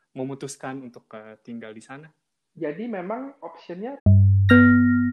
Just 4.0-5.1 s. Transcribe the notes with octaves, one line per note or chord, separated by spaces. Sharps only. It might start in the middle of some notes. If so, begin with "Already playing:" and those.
G2
B3 F6 A#6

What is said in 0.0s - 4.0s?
memutuskan untuk eh, tinggal di sana? Jadi memang optionnya